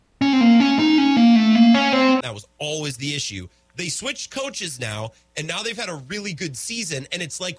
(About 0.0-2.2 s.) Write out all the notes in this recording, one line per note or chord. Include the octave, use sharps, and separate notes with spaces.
C#4
C4
A#3
C#4
D#4
C#4
A#3
A3
A#3
C#4
C4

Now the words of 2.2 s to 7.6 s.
That was always the issue. They switched coaches now, and now they've had a really good season, and it's like